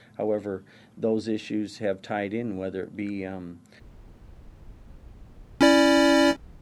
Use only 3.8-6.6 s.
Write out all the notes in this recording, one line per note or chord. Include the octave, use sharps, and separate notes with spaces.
C#4 E4 D5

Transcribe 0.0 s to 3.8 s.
However, those issues have tied in, whether it be um,